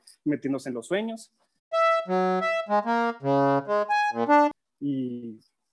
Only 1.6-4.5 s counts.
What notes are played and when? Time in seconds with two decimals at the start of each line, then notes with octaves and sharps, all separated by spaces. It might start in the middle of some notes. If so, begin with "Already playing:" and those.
1.73 E5
2.08 F#3
2.41 E5
2.69 G#3
2.85 A#3
3.23 C#3
3.67 G#3
3.90 G#5
4.12 A#2
4.28 D4